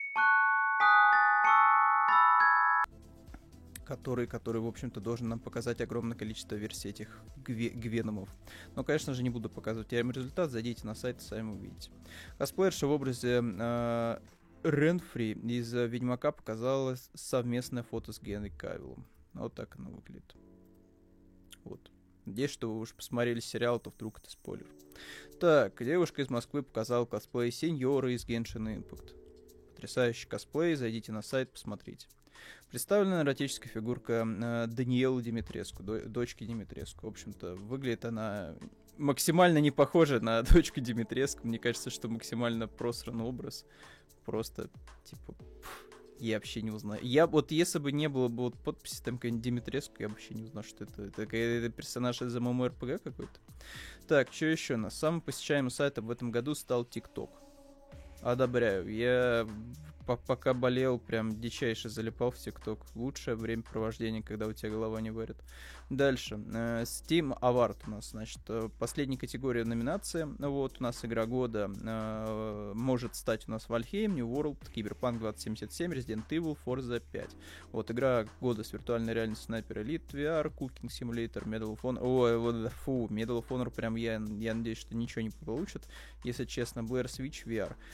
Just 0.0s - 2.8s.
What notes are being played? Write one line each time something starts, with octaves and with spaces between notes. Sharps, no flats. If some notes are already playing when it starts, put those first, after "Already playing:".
Already playing: C#7
A5 C#6 F#6
G#5 D#6 F#6 B6
A6
A5 C#6 E6 C#7
B5 E6 A6
G#6